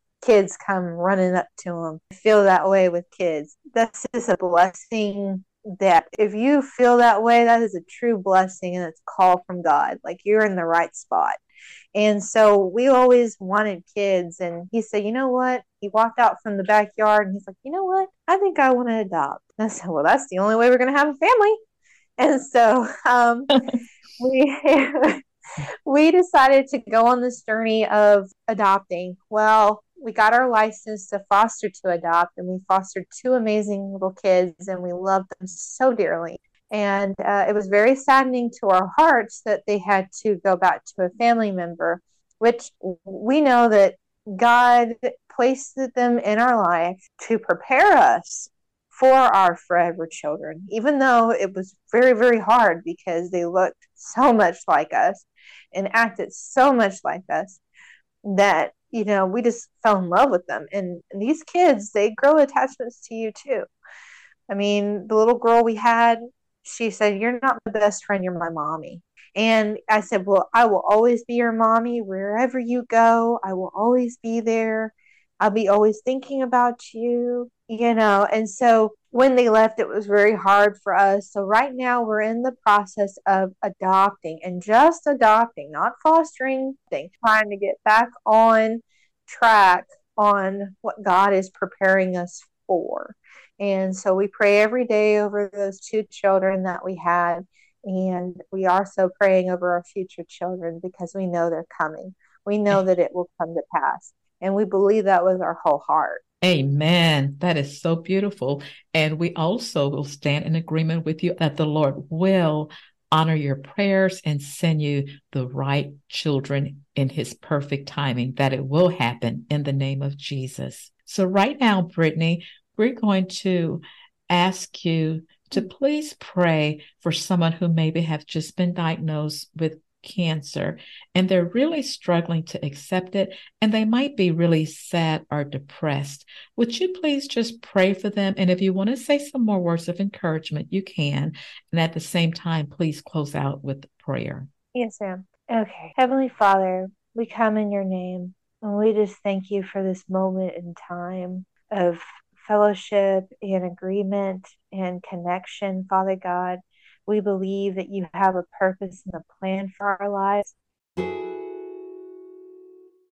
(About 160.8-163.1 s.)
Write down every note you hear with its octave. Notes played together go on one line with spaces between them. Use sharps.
E4 F#4 G#4 A4 B4